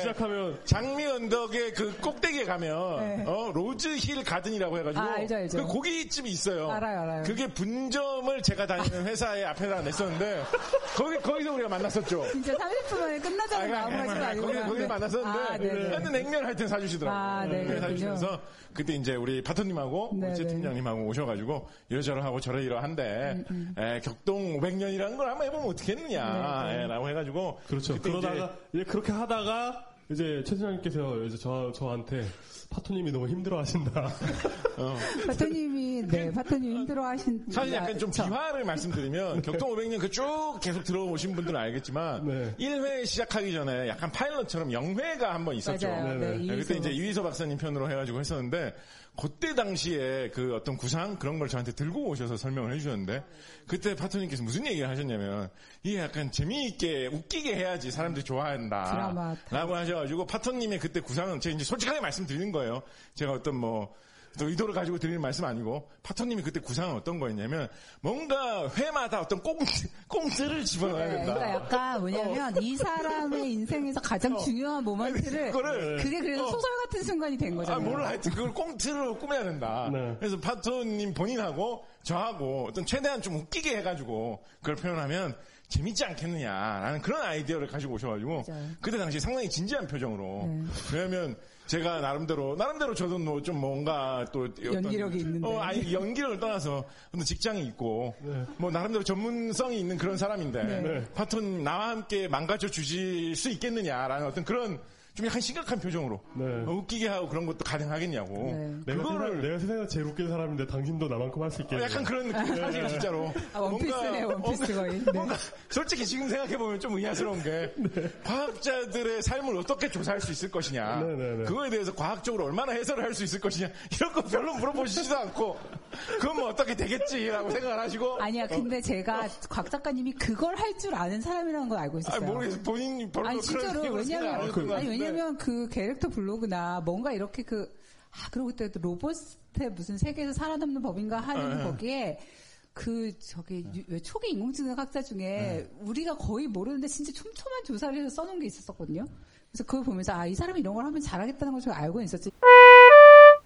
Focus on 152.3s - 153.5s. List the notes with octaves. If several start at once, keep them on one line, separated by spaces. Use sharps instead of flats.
B4
D5